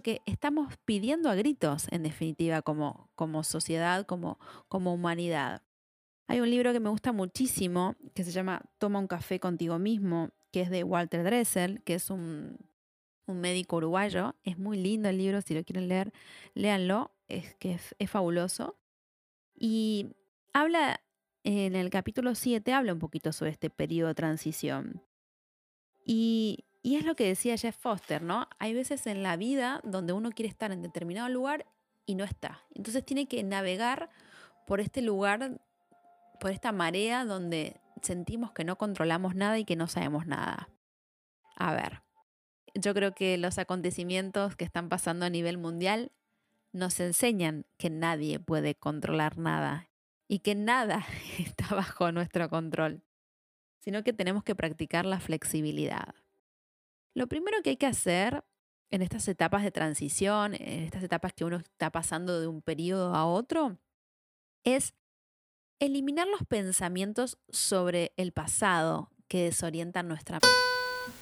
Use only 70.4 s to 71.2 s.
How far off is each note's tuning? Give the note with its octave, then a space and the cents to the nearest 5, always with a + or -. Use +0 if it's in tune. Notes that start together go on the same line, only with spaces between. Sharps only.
B4 +20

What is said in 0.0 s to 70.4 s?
que estamos pidiendo a gritos, en definitiva, como, como sociedad, como, como humanidad. Hay un libro que me gusta muchísimo, que se llama Toma un café contigo mismo, que es de Walter Dressel, que es un, un médico uruguayo. Es muy lindo el libro, si lo quieren leer, léanlo, es que es, fabuloso. Y habla, en el capítulo 7, habla un poquito sobre este periodo de transición. Y Y es lo que decía Jeff Foster, ¿no? Hay veces en la vida donde uno quiere estar en determinado lugar y no está. Entonces tiene que navegar por este lugar, por esta marea donde sentimos que no controlamos nada y que no sabemos nada. A ver, yo creo que los acontecimientos que están pasando a nivel mundial nos enseñan que nadie puede controlar nada y que nada está bajo nuestro control, sino que tenemos que practicar la flexibilidad. Lo primero que hay que hacer en estas etapas de transición, en estas etapas que uno está pasando de un periodo a otro, es eliminar los pensamientos sobre el pasado que desorientan nuestra